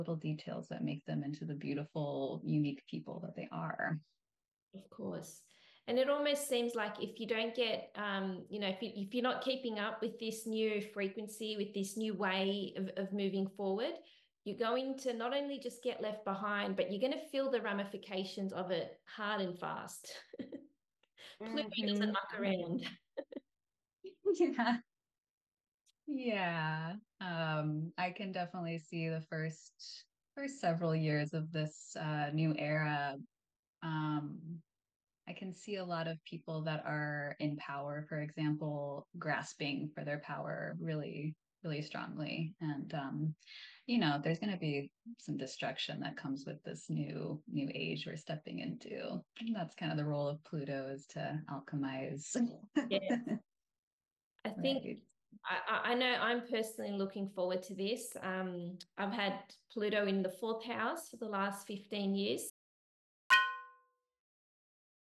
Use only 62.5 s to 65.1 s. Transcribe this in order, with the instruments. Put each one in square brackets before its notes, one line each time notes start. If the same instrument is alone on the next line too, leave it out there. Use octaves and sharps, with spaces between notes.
[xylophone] C6 F#6 A#6 D#7 G7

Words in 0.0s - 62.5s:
little details that make them into the beautiful, unique people that they are. Of course. And it almost seems like if you don't get, um, you know, if, you, if you're not keeping up with this new frequency, with this new way of, of moving forward, you're going to not only just get left behind, but you're going to feel the ramifications of it hard and fast. Pluto mm-hmm. doesn't muck around. yeah. Yeah. Um, I can definitely see the first first several years of this uh, new era. Um, I can see a lot of people that are in power, for example, grasping for their power really really strongly. And um, you know there's going to be some destruction that comes with this new new age we're stepping into. And that's kind of the role of pluto is to alchemize. Yeah. i think right. I, I know i'm personally looking forward to this. Um, i've had pluto in the fourth house for the last 15 years.